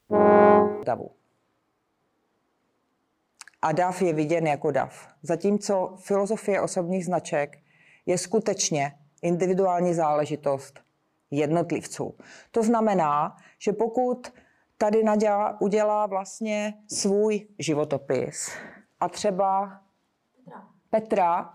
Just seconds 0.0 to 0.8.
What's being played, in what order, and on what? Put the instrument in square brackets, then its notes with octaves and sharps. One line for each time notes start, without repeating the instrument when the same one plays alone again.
[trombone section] F#2 A2 G#3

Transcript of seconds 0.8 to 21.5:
davu. A DAV je viděn jako DAV. Zatímco filozofie osobních značek je skutečně individuální záležitost jednotlivců. To znamená, že pokud tady Nadia udělá vlastně svůj životopis a třeba Petra. Petra